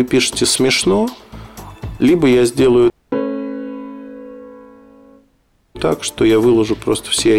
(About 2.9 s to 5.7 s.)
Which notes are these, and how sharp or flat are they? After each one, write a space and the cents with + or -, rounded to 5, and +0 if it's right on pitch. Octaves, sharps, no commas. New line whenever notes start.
A3 +0 C#4 -25 B4 +15